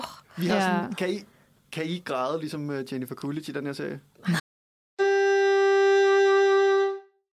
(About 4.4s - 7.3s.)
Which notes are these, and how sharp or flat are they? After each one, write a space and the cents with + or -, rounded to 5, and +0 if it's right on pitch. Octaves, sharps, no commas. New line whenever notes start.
G4 +5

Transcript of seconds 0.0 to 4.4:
Åh. vi har Ja. sådan, kan, I, kan I græde ligesom øh, Jennifer Coolidge i den her serie?